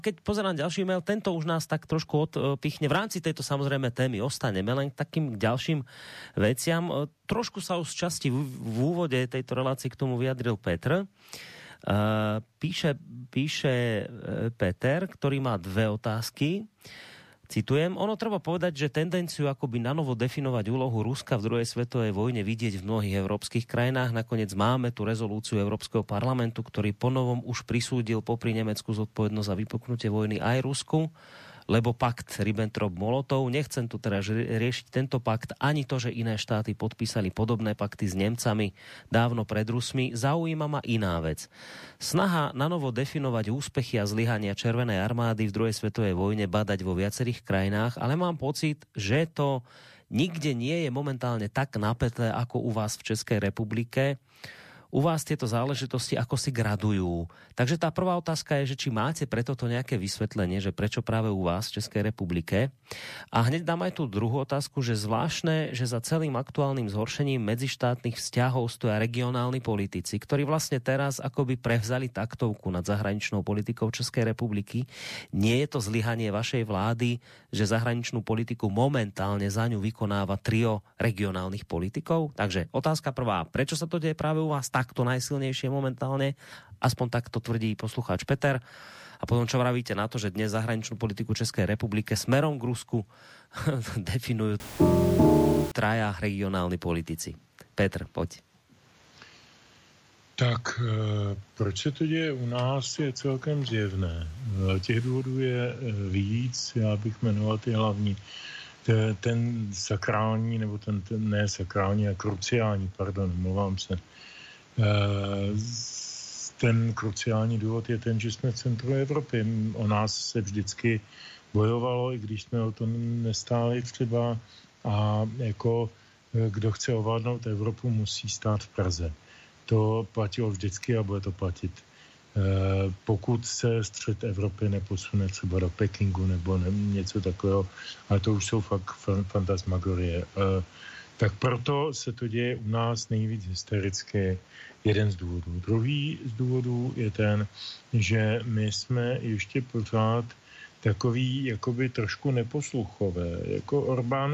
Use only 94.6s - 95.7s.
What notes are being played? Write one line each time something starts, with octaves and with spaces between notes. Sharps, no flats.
F2 C3 G3
D#2 D3 G#3 D4 F4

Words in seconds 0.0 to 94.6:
keď pozerám ďalší mail, tento už nás tak trošku odpichne. V rámci tejto samozrejme témy ostaneme len k takým ďalším veciam. E, Trošku sa už z časti v, v úvode tejto relácie k tomu vyjadril Petr. Uh, píše, píše uh, Peter, ktorý má dve otázky. Citujem, ono treba povedať, že tendenciu akoby nanovo definovať úlohu Ruska v druhej svetovej vojne vidieť v mnohých európskych krajinách. Nakoniec máme tu rezolúciu Európskeho parlamentu, ktorý ponovom už prisúdil popri Nemecku zodpovednosť za vypuknutie vojny aj Rusku lebo pakt Ribbentrop-Molotov. Nechcem tu teraz riešiť tento pakt, ani to, že iné štáty podpísali podobné pakty s Nemcami dávno pred Rusmi. Zaujíma ma iná vec. Snaha nanovo definovať úspechy a zlyhania Červenej armády v druhej svetovej vojne badať vo viacerých krajinách, ale mám pocit, že to nikde nie je momentálne tak napäté ako u vás v Českej republike u vás tieto záležitosti ako si gradujú. Takže tá prvá otázka je, že či máte preto to nejaké vysvetlenie, že prečo práve u vás v Českej republike. A hneď dám aj tú druhú otázku, že zvláštne, že za celým aktuálnym zhoršením medzištátnych vzťahov stoja regionálni politici, ktorí vlastne teraz akoby prevzali taktovku nad zahraničnou politikou Českej republiky. Nie je to zlyhanie vašej vlády, že zahraničnú politiku momentálne za ňu vykonáva trio regionálnych politikov? Takže otázka prvá, prečo sa to deje práve u vás takto najsilnejšie momentálne? Aspoň tak to tvrdí poslucháč Peter. A potom čo vravíte na to, že dnes zahraničnú politiku Českej republike smerom k Rusku definujú